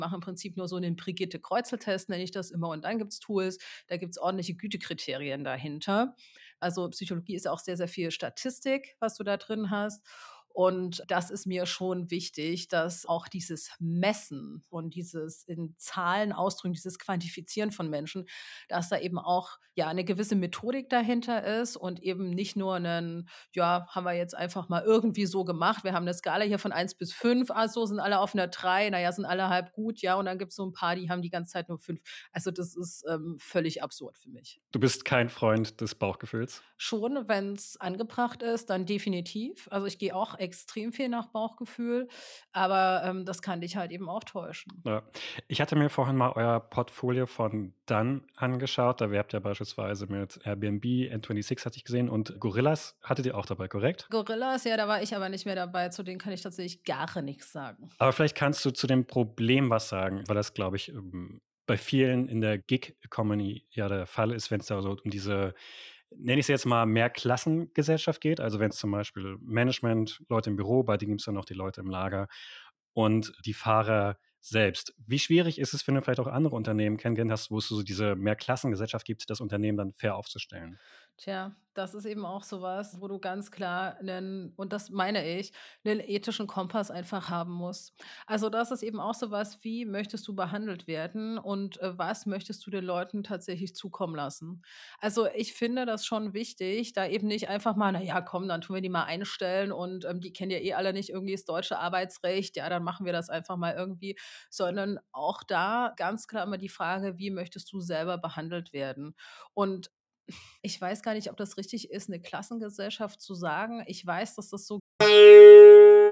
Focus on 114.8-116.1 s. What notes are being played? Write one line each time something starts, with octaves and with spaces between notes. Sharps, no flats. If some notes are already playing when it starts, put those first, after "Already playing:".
G#3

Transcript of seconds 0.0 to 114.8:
machen im Prinzip nur so einen Brigitte-Kreuzel-Test, nenne ich das immer. Und dann gibt es Tools, da gibt es ordentliche Gütekriterien dahinter. Also Psychologie ist auch sehr, sehr viel Statistik, was du da drin hast. Und das ist mir schon wichtig, dass auch dieses Messen und dieses in Zahlen ausdrücken, dieses Quantifizieren von Menschen, dass da eben auch ja eine gewisse Methodik dahinter ist und eben nicht nur einen, ja, haben wir jetzt einfach mal irgendwie so gemacht. Wir haben eine Skala hier von 1 bis 5, also sind alle auf einer 3, naja, sind alle halb gut, ja, und dann gibt es so ein paar, die haben die ganze Zeit nur 5. Also das ist ähm, völlig absurd für mich. Du bist kein Freund des Bauchgefühls? Schon, wenn es angebracht ist, dann definitiv. Also ich gehe auch extrem viel nach Bauchgefühl, aber ähm, das kann dich halt eben auch täuschen. Ja. Ich hatte mir vorhin mal euer Portfolio von Dann angeschaut. Da werbt ihr beispielsweise mit Airbnb, N26 hatte ich gesehen und Gorillas hattet ihr auch dabei, korrekt? Gorillas, ja, da war ich aber nicht mehr dabei. Zu denen kann ich tatsächlich gar nichts sagen. Aber vielleicht kannst du zu dem Problem was sagen, weil das, glaube ich, ähm, bei vielen in der Gig-Economy ja der Fall ist, wenn es da so um diese nenne ich es jetzt mal, mehr Klassengesellschaft geht. Also wenn es zum Beispiel Management, Leute im Büro, bei denen gibt es dann noch die Leute im Lager und die Fahrer selbst. Wie schwierig ist es, wenn du vielleicht auch andere Unternehmen kennengelernt hast, wo es so diese Mehrklassengesellschaft gibt, das Unternehmen dann fair aufzustellen? Tja, das ist eben auch so was, wo du ganz klar 'nen und das meine ich, einen ethischen Kompass einfach haben musst. Also, das ist eben auch so was, wie möchtest du behandelt werden und, äh, was möchtest du den Leuten tatsächlich zukommen lassen? Also, ich finde das schon wichtig, da eben nicht einfach mal: „Na ja, komm, dann tun wir die mal einstellen und, ähm, die kennen ja eh alle nicht irgendwie das deutsche Arbeitsrecht. Ja, dann machen wir das einfach mal irgendwie.“ Sondern auch da ganz klar immer die Frage: „Wie möchtest du selber behandelt werden?“ Und ich weiß gar nicht, ob das richtig ist, eine Klassengesellschaft zu sagen. Ich weiß, dass das so